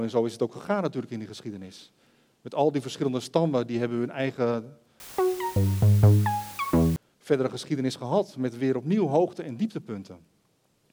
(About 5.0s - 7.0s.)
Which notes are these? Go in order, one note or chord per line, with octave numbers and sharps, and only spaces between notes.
F#4
A#5
G2
G#2
G#2
G#5
C#6
E2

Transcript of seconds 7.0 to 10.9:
verdere geschiedenis gehad. Met weer opnieuw hoogte- en dieptepunten.